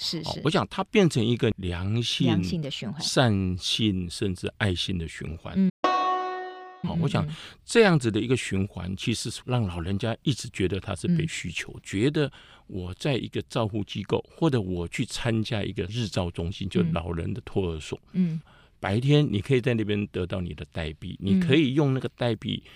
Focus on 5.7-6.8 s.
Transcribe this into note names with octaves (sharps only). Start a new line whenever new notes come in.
F#4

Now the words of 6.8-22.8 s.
好，我想这样子的一个循环，其实是让老人家一直觉得他是被需求，觉得我在一个照护机构，或者我去参加一个日照中心，就老人的托儿所。嗯。白天你可以在那边得到你的代币，你可以用那个代币